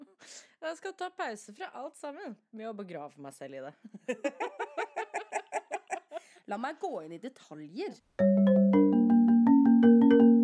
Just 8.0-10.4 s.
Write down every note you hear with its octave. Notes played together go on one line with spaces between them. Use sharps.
G3 C#5
G3
C5
G3
D4 A#4
A#3
A#3
A#3
C#4
A#3
A#3 A#4
C#4
A#4
A#3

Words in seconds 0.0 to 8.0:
Jeg skal ta pause fra alt sammen med å begrave meg selv i det. La meg gå inn i detaljer.